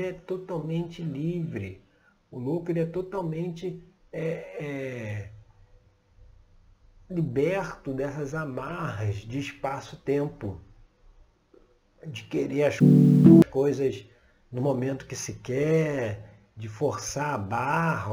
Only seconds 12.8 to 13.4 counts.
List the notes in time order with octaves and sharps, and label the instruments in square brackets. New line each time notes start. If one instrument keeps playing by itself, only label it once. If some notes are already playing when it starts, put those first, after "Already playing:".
Already playing: [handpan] D3 F#3 B3
F#3 A#3 E4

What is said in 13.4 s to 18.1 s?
coisas no momento que se quer, de forçar a barra,